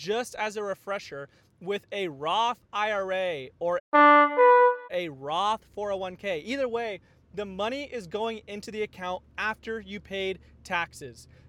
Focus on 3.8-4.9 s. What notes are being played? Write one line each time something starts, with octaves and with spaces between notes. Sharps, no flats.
D4
B4